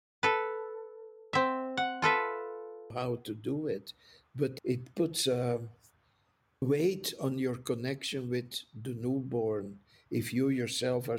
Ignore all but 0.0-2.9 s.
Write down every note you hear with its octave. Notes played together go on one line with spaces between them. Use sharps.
A4 B4
C4 E5
F#5
F4 A4 B4 E5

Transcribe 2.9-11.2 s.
how to do it but it puts a weight on your connection with the newborn if you yourself are